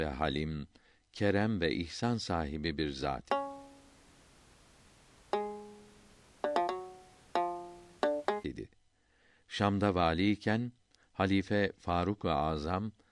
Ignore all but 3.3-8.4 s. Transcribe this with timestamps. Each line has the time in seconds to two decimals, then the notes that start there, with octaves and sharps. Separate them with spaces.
3.31 C#4
5.33 G#3
6.44 D3
6.56 F3
6.69 F#3
7.35 F3
8.03 D3
8.28 G#3